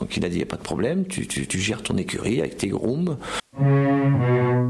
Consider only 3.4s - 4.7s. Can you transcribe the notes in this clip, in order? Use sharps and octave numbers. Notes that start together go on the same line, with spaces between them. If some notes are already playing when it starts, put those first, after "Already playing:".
C#3
B2